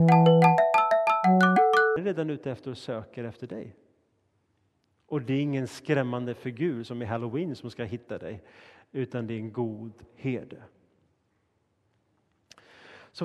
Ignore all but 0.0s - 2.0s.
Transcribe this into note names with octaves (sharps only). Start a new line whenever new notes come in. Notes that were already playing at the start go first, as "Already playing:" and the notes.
Already playing: E3
F#5 A5
B4
F#5 A5
E5
A5 E6
E5
A5 E6
F#3 F#5
D6 F#6
A4 F#5
D6 F#6